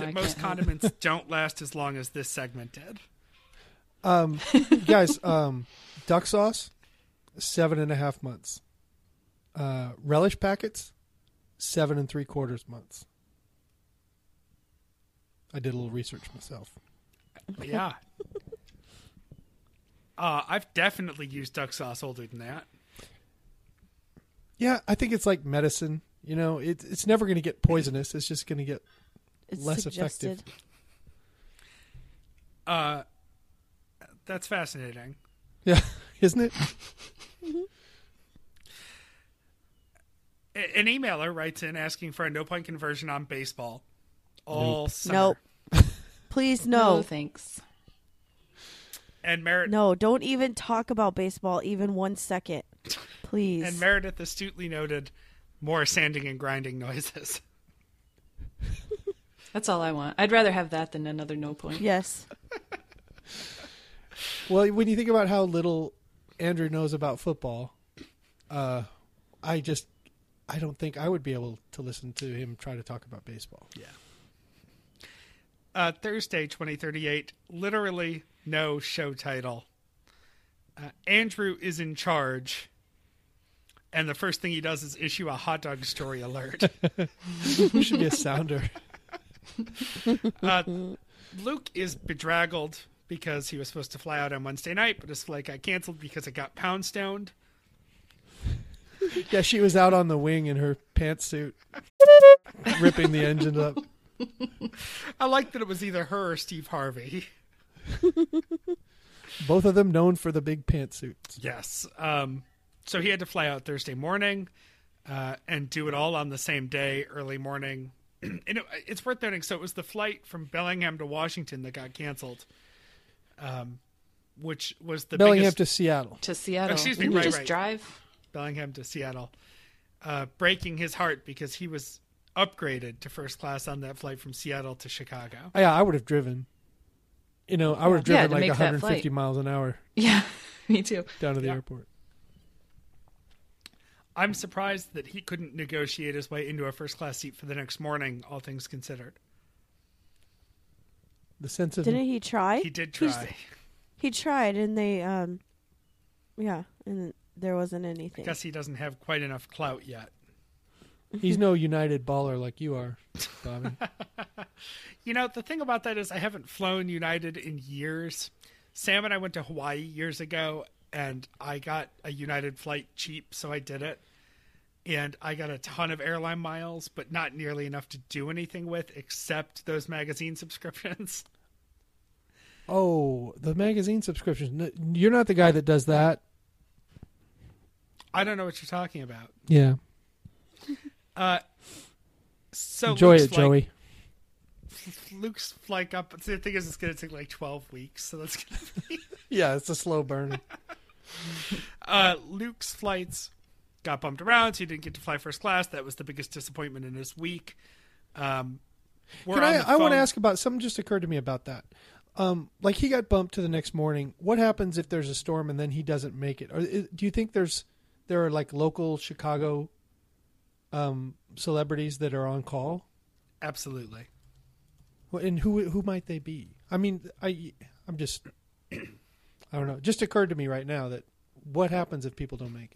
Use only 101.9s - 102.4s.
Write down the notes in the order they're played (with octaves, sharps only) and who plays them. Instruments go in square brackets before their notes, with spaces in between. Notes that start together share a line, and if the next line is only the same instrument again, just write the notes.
[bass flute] C#5
D5
C#5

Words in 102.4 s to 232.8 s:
ripping the engine up. I like that it was either her or Steve Harvey. Both of them known for the big pantsuits. Yes. Um, so he had to fly out Thursday morning uh, and do it all on the same day, early morning. and it, it's worth noting. So it was the flight from Bellingham to Washington that got canceled, um, which was the Bellingham biggest to Seattle. To Seattle. Excuse me, Didn't you right, just right. drive? Bellingham to Seattle, uh, breaking his heart because he was upgraded to first class on that flight from Seattle to Chicago. Yeah, I would have driven. You know, I would have driven to like 150 miles an hour Yeah, me too. down to the Yeah. airport. I'm surprised that he couldn't negotiate his way into a first class seat for the next morning, all things considered. The sense of Didn't he try? He did He's- try. He tried, and they, um, yeah, and there wasn't anything. I guess he doesn't have quite enough clout yet. He's mm-hmm. no United baller like you are, Bobby. You know, the thing about that is I haven't flown United in years. Sam and I went to Hawaii years ago and I got a United flight cheap, so I did it. And I got a ton of airline miles, but not nearly enough to do anything with except those magazine subscriptions. Oh, the magazine subscriptions. You're not the guy that does that. I don't know what you're talking about. Yeah. Uh, so Enjoy Luke's it, flight- Joey. Luke's flight up. The thing is, it's going to take like 12 weeks, so that's going to be. Yeah, it's a slow burn. Uh, Luke's flights got bumped around, so he didn't get to fly first class. That was the biggest disappointment in his week. Um, Can I? I want to ask about something. Just occurred to me about that. Um, like he got bumped to the next morning. What happens if there's a storm and then he doesn't make it? Or do you think there's there are like local Chicago um, celebrities that are on call? Absolutely. Well, And who who might they be? I mean, I I'm just I don't know. It just occurred to me right now that what happens if people don't make